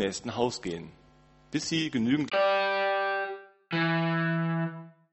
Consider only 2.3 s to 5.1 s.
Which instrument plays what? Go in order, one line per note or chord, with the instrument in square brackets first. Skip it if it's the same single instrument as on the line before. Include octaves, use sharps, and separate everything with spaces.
[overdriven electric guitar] G4 D5
E3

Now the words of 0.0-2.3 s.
nächsten Haus gehen bis sie genügend